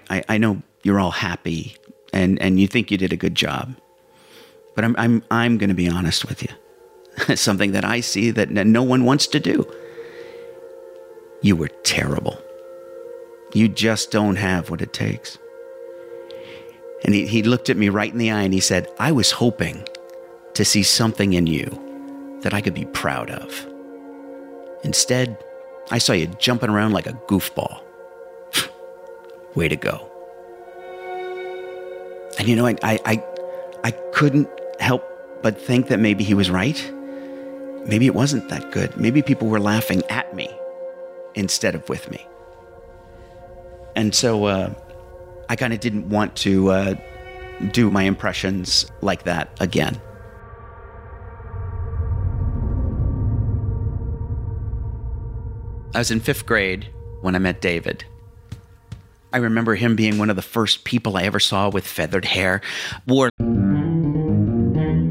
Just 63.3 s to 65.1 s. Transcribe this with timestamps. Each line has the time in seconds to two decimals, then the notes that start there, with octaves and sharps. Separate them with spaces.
63.40 A#2
63.54 G2
63.71 D3
63.84 E3
64.04 D3
64.15 D#3
64.28 G#2
64.47 A#2
64.60 F#2
64.75 D#3
64.88 E2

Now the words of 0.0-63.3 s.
I, I know you're all happy and, and you think you did a good job. But I'm, I'm, I'm going to be honest with you. Something that I see that no one wants to do. You were terrible. You just don't have what it takes. And he, he looked at me right in the eye and he said, I was hoping to see something in you that I could be proud of. Instead, I saw you jumping around like a goofball. Way to go. And you know, I, I, I, I couldn't help but think that maybe he was right. Maybe it wasn't that good. Maybe people were laughing at me instead of with me. And so uh, I kind of didn't want to uh, do my impressions like that again. I was in fifth grade when I met David. I remember him being one of the first people I ever saw with feathered hair, wore